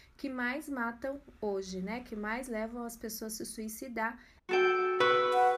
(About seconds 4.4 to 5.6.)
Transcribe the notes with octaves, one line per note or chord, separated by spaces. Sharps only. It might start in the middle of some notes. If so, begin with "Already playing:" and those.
F#4 A4 G5
B4 C#6 E6 F#6
F#5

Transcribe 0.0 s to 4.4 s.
que mais matam hoje, né? Que mais levam as pessoas a se suicidar